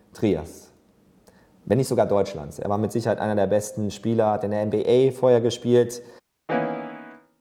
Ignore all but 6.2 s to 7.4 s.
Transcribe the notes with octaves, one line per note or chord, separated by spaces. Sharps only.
D#3 E3 A#3 B3 C#4 E4